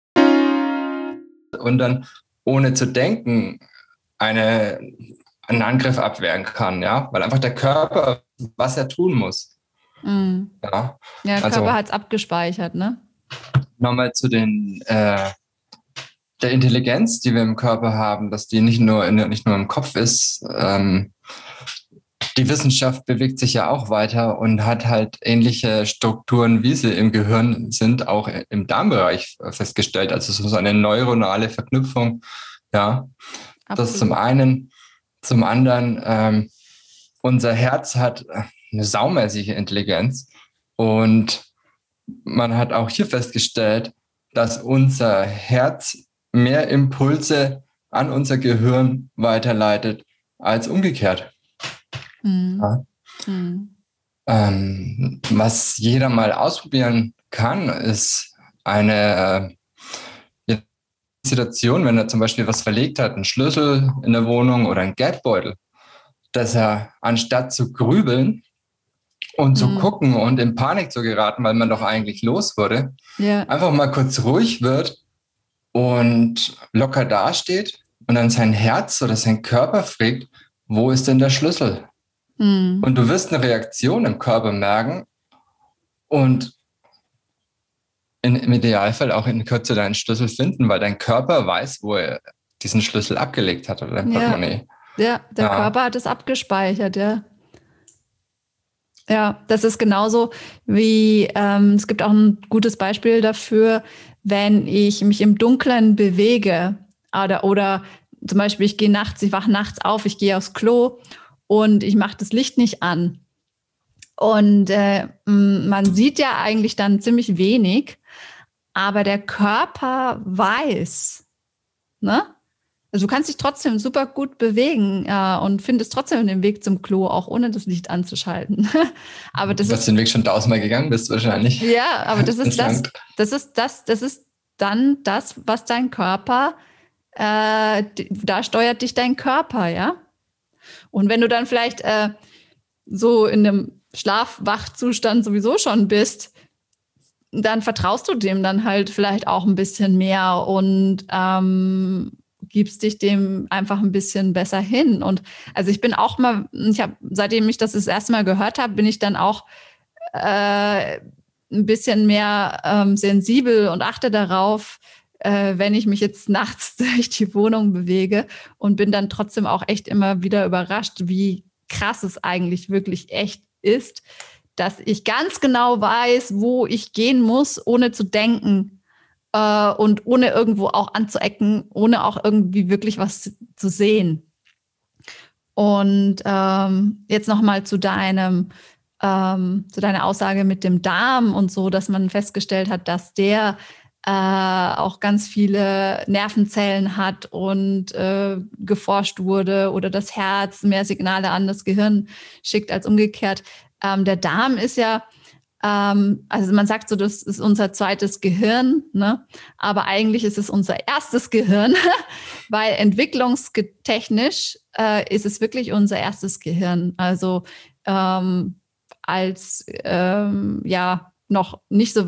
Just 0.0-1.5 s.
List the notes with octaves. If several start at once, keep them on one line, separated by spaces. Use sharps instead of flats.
C#4 D#4 F4